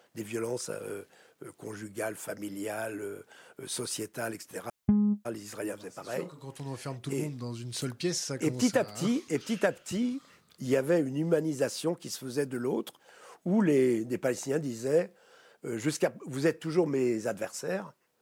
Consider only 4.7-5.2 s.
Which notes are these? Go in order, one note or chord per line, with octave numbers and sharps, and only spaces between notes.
G#3